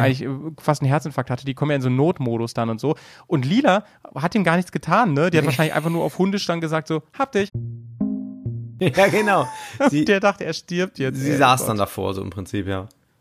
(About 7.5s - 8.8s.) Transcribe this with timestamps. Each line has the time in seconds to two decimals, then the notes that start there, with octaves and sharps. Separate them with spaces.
7.54 A#2
8.01 G#3 C4
8.45 A#2